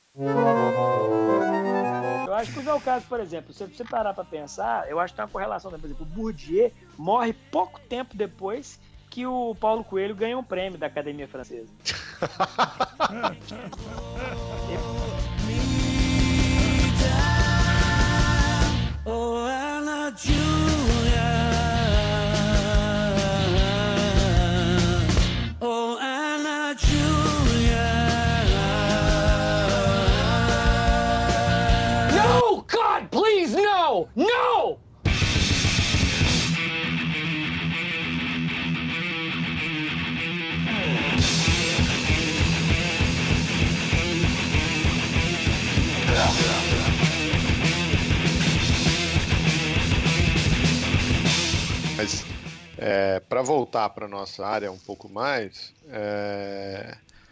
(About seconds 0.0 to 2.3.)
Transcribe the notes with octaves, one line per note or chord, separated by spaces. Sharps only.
C#3
A4
A#3 B4
C#5
B2 C5
B2
A2
E4
G3 C5
F#5
G3
A#5
B3 A#5
A5
B2 G#5
G5
C4 G#5